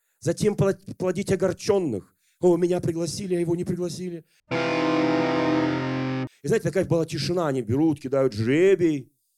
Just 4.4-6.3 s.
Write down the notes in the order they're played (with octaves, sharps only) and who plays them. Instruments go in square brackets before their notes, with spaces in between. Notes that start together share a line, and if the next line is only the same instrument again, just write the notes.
[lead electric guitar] C3 F4 [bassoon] E3 [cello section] D#4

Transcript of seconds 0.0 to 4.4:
Зачем плодить огорченных? О, меня пригласили, а его не пригласили.